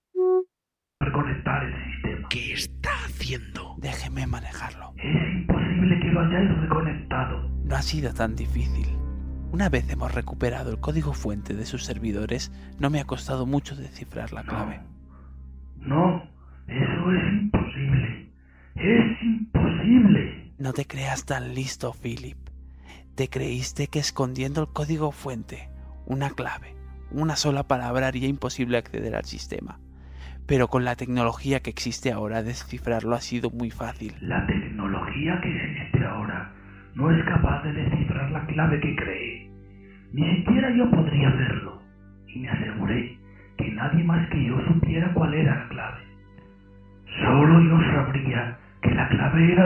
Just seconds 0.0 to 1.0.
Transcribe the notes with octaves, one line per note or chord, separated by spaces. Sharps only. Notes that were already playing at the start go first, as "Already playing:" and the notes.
F#4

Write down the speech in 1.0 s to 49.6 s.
reconectar el sistema. ¿Qué está haciendo? Déjeme manejarlo. Es imposible que lo hayáis reconectado. No ha sido tan difícil. Una vez hemos recuperado el código fuente de sus servidores, no me ha costado mucho descifrar la clave. No, eso es imposible. Es imposible. No te creas tan listo, Philip. Te creíste que escondiendo el código fuente, una clave, una sola palabra haría imposible acceder al sistema. Pero con la tecnología que existe ahora, descifrarlo ha sido muy fácil. La tecnología que existe ahora no es capaz de descifrar la clave que cree. Ni siquiera yo podría hacerlo. Y me aseguré que nadie más que yo supiera cuál era la clave. Solo yo sabría que la clave era